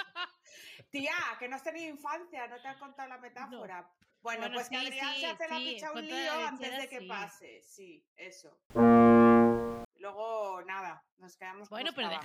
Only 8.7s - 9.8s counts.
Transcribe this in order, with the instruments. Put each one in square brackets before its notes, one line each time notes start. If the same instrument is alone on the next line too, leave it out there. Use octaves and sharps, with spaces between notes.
[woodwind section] A#2 A#3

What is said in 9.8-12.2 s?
Luego, nada, nos quedamos Bueno, pero estábamos.